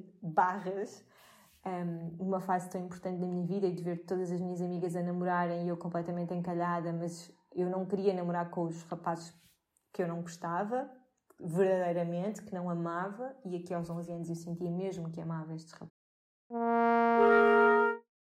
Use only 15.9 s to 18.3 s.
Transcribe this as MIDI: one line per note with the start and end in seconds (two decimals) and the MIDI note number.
16.53 17.95 58
17.17 17.91 68
17.17 17.91 70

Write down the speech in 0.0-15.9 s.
barras um, numa fase tão importante da minha vida e de ver todas as minhas amigas a namorarem e eu completamente encalhada, mas eu não queria namorar com os rapazes que eu não gostava, verdadeiramente, que não amava, e aqui aos 11 anos eu sentia mesmo que amava este,